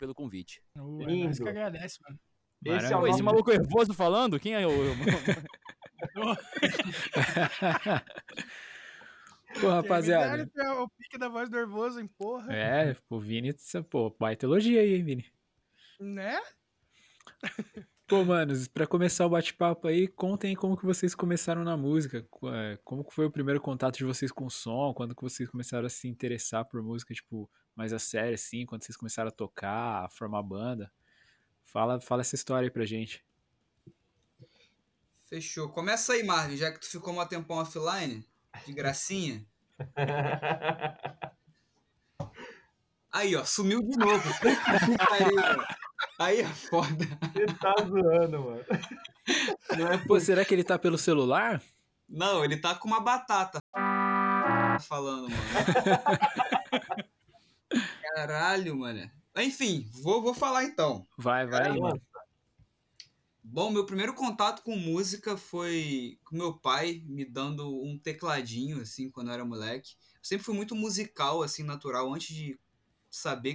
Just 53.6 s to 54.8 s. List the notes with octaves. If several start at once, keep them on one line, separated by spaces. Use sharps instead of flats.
G3 B3 G4
A#2 G3 C#4 E4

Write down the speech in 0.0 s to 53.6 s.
pelo convite. Uh, é nós que agradece, mano. Esse é o esse maluco nervoso falando? Quem é o. Pô, rapaziada. Ter O pique da voz nervoso, hein, porra. É, pô, Vini, pô, baita elogio aí, hein, Vini. Né? Pô, manos, pra começar o bate-papo aí, contem como que vocês começaram na música, é, como que foi o primeiro contato de vocês com o som, quando que vocês começaram a se interessar por música, tipo, mais a sério, assim, quando vocês começaram a tocar, a formar banda. Fala, fala essa história aí pra gente. fechou. Começa aí, Marvin, já que tu ficou um tempão offline, de gracinha. Aí, ó, sumiu de novo. Aí é foda. Você tá zoando, mano. Não, é Pô, será que ele tá pelo celular? Não, ele tá com uma batata